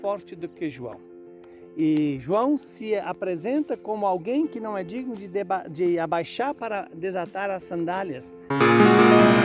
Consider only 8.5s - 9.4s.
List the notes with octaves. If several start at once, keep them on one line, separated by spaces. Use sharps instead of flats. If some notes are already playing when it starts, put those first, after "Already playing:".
Already playing: C#3
A#2 G#4
G#3
F#4
A#2
D#5
C2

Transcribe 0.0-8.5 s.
forte do que João. E João se apresenta como alguém que não é digno de, de abaixar para desatar as sandálias,